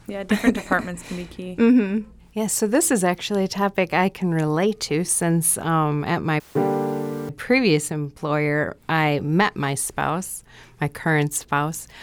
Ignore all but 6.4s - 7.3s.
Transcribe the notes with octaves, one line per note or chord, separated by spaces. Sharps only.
D3 G3 A#3 D4 G4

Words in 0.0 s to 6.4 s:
Yeah, different departments can be key. Mm-hmm. Yeah, so this is actually a topic I can relate to since um, at my